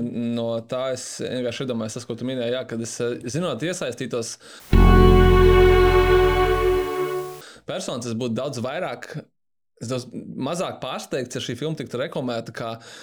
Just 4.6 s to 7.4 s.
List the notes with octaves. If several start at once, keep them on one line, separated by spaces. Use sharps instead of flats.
F1 D3 F#4